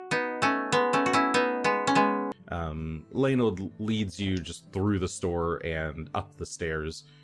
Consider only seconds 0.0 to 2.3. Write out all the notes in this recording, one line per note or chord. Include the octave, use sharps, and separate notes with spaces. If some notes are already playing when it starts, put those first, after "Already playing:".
Already playing: F#4
B3 D#4
A3 C#4
G#3 B3
A3 C#4
F#4
C#4 E4
B3 D#4
G#3 B3
C#4
G#3 B3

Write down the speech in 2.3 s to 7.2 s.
Um, leads you just through the store and up the stairs